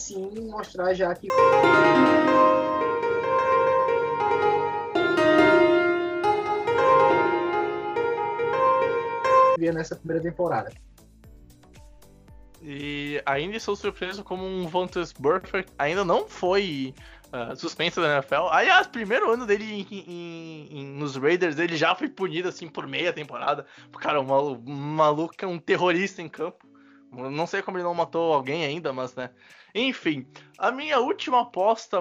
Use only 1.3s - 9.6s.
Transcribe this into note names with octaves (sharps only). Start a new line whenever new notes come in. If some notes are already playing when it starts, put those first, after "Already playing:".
Already playing: C5
A#4
G#4
F4
D#4
D#4
C4
D#4
C5
A#4
A#4
C5
C5
A#4
C5
A#4
G#4
A#4
G#4
F4
D#4
F4
G#4
G#4
A#4
C5
A#4
G#4
F4
G#4
A#4
G#4
A#4
C5
A#4
C5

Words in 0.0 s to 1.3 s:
sim mostrar já que